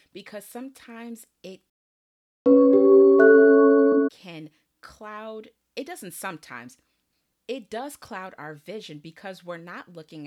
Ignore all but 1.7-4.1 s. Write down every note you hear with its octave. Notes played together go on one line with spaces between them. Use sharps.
C#4 B4
G4
A4 E5 F#6